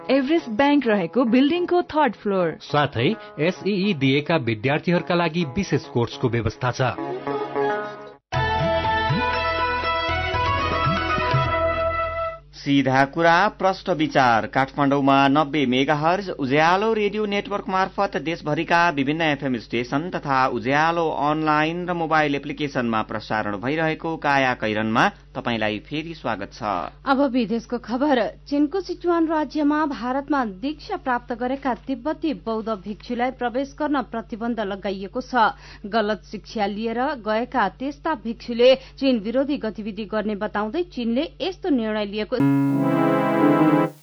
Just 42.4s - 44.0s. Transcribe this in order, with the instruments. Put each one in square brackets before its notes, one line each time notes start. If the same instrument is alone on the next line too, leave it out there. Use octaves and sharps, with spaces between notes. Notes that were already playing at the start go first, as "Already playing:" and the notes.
Already playing: [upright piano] C#3
[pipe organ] E3 G#3 C4 E4
[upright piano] D3
D#3
D3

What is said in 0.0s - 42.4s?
Everest bank रहेको बिल्डिङको थर्ड फ्लोर। साथै एसई दिएका विद्यार्थीहरूका लागि विशेष कोर्सको व्यवस्था छ। सीधा कुरा प्रश्न विचार। काठमाडौँमा नब्बे मेगाहर्ज उज्यालो रेडियो नेटवर्क मार्फत देशभरिका विभिन्न एफएम स्टेशन तथा उज्यालो अनलाइन र मोबाइल एप्लिकेशनमा प्रसारण भइरहेको काया कैरनमा फेरि स्वागत छ। अब विदेशको खबर। चीनको सिचुवान राज्यमा भारतमा दीक्षा प्राप्त गरेका तिब्बती बौद्ध भिक्षुलाई प्रवेश गर्न प्रतिबन्ध लगाइएको छ। गलत शिक्षा लिएर गएका त्यस्ता भिक्षुले चीन विरोधी गतिविधि गर्ने बताउँदै चीनले यस्तो निर्णय लिएको